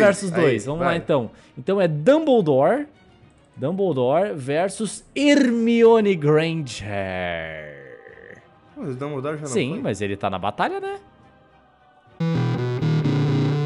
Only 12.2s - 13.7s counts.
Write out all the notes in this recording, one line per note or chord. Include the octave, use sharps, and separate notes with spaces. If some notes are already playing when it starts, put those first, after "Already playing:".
Already playing: E3
B2
B2
A#2 D#3
A#2 D3
A#2